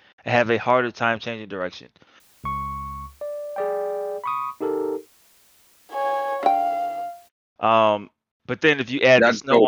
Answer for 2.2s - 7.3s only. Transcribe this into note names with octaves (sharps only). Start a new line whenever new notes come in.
C#2 C#6
D5
G#4 D5 G5
B5 C#6 D#6
D#4 G4 A4 A#4
C#5 G#5
D3 F5 G5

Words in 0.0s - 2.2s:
and have a harder time changing direction.